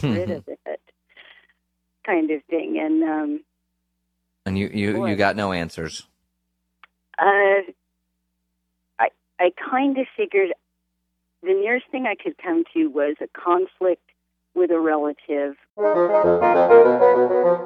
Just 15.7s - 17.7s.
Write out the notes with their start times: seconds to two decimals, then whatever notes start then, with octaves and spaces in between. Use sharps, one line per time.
15.78 G#3 D#4
15.93 F3
16.09 G#3 D#4
16.23 F2
16.39 D#3 A#3 F4 A#4
16.54 F2
16.69 D#3 A#3 F4 A#4
16.84 B2
16.99 F#3 B3
17.14 B2
17.29 F#3 B3
17.43 F3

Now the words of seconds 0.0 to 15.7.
rid of it? Kind of thing, and um, And you, you, you got no answers. Uh, I I kind of figured the nearest thing I could come to was a conflict with a relative